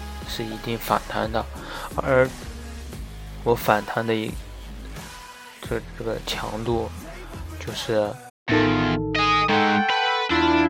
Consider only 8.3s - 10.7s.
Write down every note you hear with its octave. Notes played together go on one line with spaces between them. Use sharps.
A1 E2 D#3 F4 A4
D#5 G#5 D#6
G#3 D#4 A4 F#5 G5 C6 C#6
B4 B5
E2 D4 E4 F4